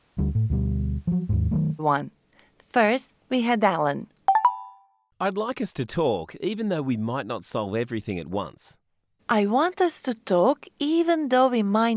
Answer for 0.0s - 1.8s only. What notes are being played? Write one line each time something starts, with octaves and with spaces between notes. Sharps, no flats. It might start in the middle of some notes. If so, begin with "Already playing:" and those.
D2 D3 G3
A2
D2 B2 G3
F3 F#3
D#2 G#2
D#3 F3 F#3 A3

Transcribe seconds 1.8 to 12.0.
one. First, we had Alan. I'd like us to talk, even though we might not solve everything at once. I want us to talk even though we might